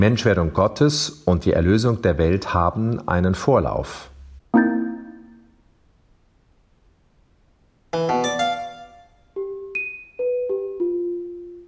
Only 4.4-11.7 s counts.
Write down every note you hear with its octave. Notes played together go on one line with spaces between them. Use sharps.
A#3 C4 D#4 E4 G6 A6
E3
B2
D5
F5
G4
D#7
B4
G4
F4